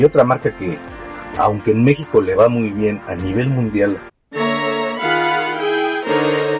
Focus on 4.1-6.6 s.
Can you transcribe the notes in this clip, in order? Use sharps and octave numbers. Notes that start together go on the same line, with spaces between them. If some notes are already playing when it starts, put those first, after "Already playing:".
D3 A#3 C#5 E5 A#5
D#3 F4 G#4 F5 F#5 B5
E4 G#4 G5
D3 D#4 A#4 C5 C#5 A#5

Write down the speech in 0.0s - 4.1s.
otra marca que, aunque en México le va muy bien, a nivel mundial